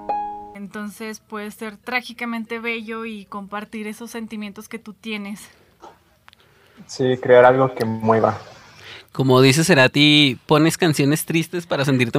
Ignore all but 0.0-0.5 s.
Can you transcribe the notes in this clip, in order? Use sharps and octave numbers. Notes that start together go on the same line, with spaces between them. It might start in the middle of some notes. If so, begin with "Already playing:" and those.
Already playing: G#3 D#4
G#5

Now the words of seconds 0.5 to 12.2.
entonces puede ser trágicamente bello y compartir esos sentimientos que tú tienes. Sí, crear algo que mueva. Como dice Cerati, pones canciones tristes para sentirte